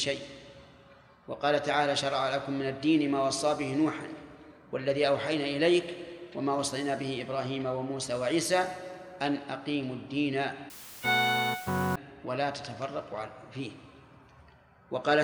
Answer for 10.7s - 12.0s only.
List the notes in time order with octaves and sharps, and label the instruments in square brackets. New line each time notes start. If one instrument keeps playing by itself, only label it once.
[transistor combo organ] B2 A3 F#4 [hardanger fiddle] F#5
[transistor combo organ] F#2 C#3 F#3 B3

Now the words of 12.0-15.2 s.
ولا تتفرقوا فيه. وقال